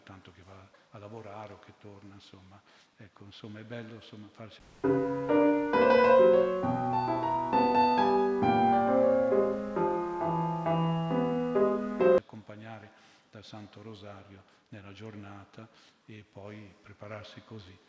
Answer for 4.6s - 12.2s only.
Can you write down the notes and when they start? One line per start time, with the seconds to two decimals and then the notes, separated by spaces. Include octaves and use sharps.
4.84 C#3 B4
5.29 D4 A#4
5.73 A#3 B4
5.81 C5
5.90 B4
6.04 C5
6.19 F#3
6.33 C#5
6.63 B2 G5
6.93 A5
7.08 E4
7.23 A#5
7.53 B3 A5
7.75 A5
7.98 G3 G#5
8.42 A#2 G5
8.72 D5
8.87 C4
9.02 C#5
9.31 G#3
9.76 F3
10.21 E3
10.66 E3
11.10 B3
11.55 G#3
12.00 F#3 C5